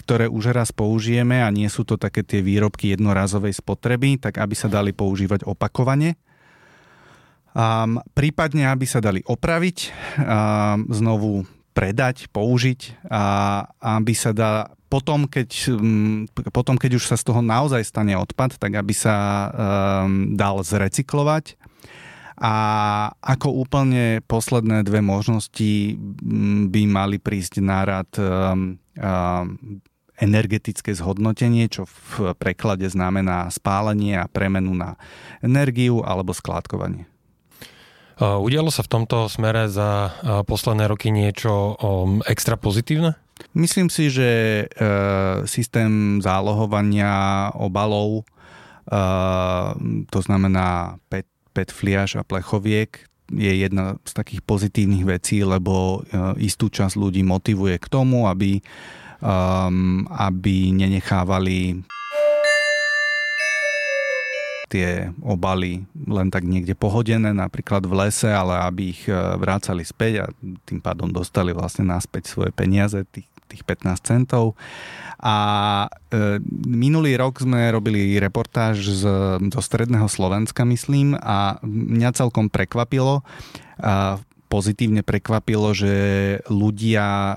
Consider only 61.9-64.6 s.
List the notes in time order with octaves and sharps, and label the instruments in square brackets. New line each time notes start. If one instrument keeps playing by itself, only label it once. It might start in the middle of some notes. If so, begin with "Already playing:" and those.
Already playing: [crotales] D6 F6 G#6 C7 F7
[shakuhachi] D5
[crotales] A6 C7 F7
[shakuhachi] D#5 [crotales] G#6 C#7 E7
[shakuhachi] D5
C#5
C5
[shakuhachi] D5 [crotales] A6 D7 F#7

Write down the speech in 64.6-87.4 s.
tie obaly len tak niekde pohodené, napríklad v lese, ale aby ich uh, vrácali späť a tým pádom dostali vlastne naspäť svoje peniaze, tých, tých 15 centov. A e, minulý rok sme robili reportáž z, zo stredného Slovenska, myslím, a mňa celkom prekvapilo. A pozitívne prekvapilo, že ľudia